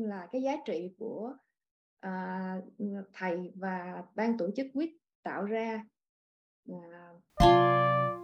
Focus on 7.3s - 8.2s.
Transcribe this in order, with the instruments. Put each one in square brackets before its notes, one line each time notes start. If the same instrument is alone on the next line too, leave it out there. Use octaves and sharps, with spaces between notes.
[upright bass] C3 F#3 [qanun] F4 G#5 C6 [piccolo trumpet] D5 [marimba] F5 A5